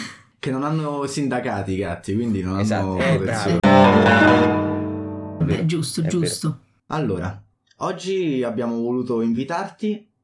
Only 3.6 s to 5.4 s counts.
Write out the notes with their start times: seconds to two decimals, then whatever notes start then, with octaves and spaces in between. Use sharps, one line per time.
3.63 G2 C3
3.84 A#2
3.92 A3
4.06 A2
4.21 D#4
4.27 A#2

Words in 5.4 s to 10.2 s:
beh, giusto, È giusto. Allora, oggi abbiamo voluto invitarti